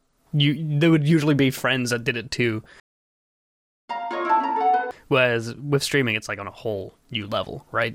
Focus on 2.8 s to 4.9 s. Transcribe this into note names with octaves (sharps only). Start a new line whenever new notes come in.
F5 A#5
F4 C#5 D#5
E4 A5
C#4 A#5
A4 F#5
B4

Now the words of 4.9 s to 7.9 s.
Whereas with streaming, it's like on a whole new level, right?